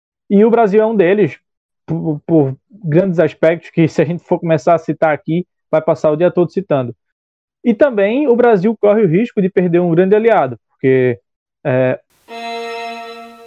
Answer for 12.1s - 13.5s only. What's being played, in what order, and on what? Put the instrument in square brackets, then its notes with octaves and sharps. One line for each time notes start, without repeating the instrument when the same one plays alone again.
[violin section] A#3 E6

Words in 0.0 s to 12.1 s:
e o Brasil é um deles, por, por, grandes aspectos que, se a gente for começar a citar aqui, vai passar o dia todo citando. E também o Brasil corre o risco de perder um grande aliado, porque é,